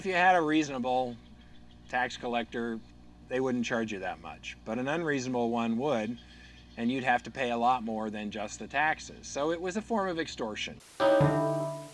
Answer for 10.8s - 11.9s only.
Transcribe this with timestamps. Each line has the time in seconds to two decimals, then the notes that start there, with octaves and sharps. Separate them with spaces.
11.00 D#4 E4 G4 C#5
11.21 D3 E5 B5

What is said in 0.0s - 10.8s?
if you had a reasonable tax collector, they wouldn't charge you that much. But an unreasonable one would, and you'd have to pay a lot more than just the taxes. So it was a form of extortion,